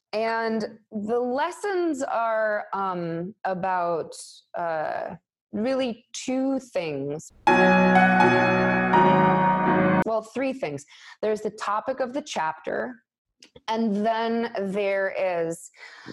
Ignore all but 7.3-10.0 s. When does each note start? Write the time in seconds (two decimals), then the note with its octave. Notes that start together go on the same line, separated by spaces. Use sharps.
7.47 B1 B2 F#3 G#5
7.95 F#5
8.20 B1 B2 F#3 G#5
8.93 G#1 G#2 F#3 A#5
9.66 G#1 G#2 F#3